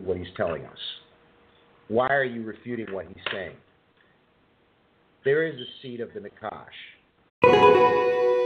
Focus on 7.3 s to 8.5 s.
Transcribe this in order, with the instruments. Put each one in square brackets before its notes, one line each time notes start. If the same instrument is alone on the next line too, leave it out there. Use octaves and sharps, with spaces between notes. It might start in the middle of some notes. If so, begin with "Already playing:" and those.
[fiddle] F#4 [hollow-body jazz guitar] B4
[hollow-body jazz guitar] G#4
B4
[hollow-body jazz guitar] F#4 [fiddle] B4